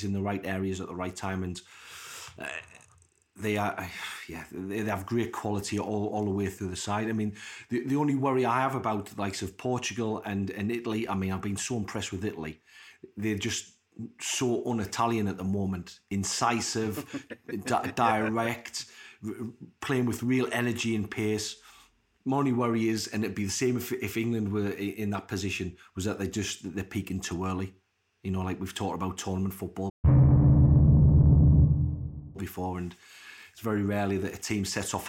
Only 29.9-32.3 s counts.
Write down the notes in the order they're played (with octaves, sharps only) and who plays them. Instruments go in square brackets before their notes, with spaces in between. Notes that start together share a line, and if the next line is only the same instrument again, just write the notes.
[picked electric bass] E1 D2 C3 D4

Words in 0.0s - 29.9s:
in the right areas at the right time. And uh, they are, yeah, they have great quality all, all the way through the side. I mean, the, the only worry I have about the likes of Portugal and, and Italy, I mean, I've been so impressed with Italy. They're just so un-Italian at the moment. Incisive, di- direct, r- playing with real energy and pace. My only worry is, and it'd be the same if, if England were in that position, was that they just they're peaking too early. You know, like we've talked about tournament football